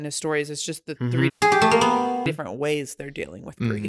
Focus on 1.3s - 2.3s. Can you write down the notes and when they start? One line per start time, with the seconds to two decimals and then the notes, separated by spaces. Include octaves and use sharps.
1.42 G#4
1.52 G4
1.62 A3
1.71 A#3
1.81 B3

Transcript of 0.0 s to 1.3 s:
in his stories. It's just the three Mhm.